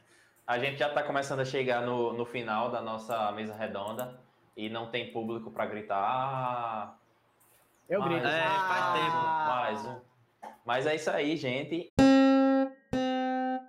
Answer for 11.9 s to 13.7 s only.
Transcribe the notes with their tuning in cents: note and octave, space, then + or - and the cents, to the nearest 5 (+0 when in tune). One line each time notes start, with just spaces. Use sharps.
C4 +45
C4 -25